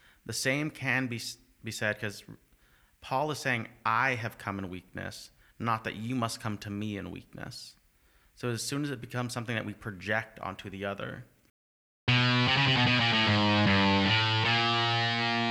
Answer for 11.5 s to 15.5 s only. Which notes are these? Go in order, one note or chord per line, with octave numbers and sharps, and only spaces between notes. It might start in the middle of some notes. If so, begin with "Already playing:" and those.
B2
C3
C#3
C3
B2
B2
A#2
A2
G#2
G2
A2
A#2